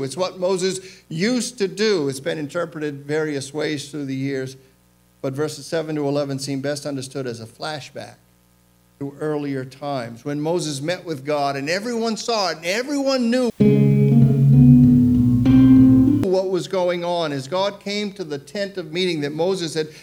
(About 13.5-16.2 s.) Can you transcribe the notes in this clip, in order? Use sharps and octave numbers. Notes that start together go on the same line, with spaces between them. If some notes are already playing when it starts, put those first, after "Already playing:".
C#3 G#3
C#3
A#3
C#3 A3
D2 B3
A2
B1
B1 C4
A2
D4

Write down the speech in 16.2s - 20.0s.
what was going on as God came to the tent of meeting that Moses had